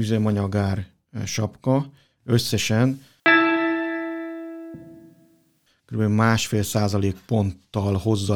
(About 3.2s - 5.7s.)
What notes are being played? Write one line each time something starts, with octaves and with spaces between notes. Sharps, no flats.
E4 A5